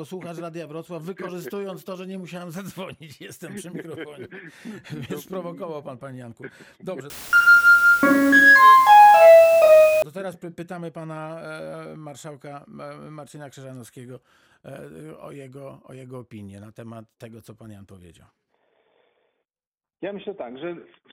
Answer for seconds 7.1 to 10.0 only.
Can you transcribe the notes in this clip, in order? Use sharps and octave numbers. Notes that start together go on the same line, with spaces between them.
F6
C#4
G#6
C6
G#5
E5
D#5